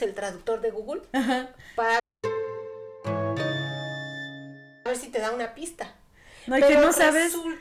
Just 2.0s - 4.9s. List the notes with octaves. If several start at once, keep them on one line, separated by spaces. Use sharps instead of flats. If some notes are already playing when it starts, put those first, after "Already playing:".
A4 C5
G#2 E3 C#5
C#3 D#4 D#5 A6